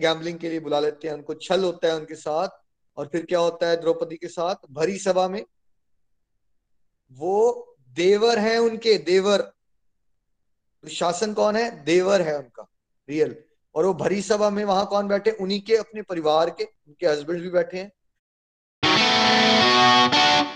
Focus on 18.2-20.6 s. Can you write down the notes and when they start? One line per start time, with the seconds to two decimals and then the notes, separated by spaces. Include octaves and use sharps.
18.83 D#3 F#3
18.96 A3 B3
19.61 B2 F#4
20.13 D4 F#4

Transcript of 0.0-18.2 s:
गैम्बलिंग के लिए बुला लेते हैं, उनको छल होता है उनके साथ, और फिर क्या होता है द्रौपदी के साथ? भरी सभा में। वो देवर हैं उनके, देवर। शासन कौन है? देवर है उनका, रियल। और वो भरी सभा में वहाँ कौन बैठे? उन्हीं के, अपने परिवार के, उनके हस्बैंड भी बैठे हैं,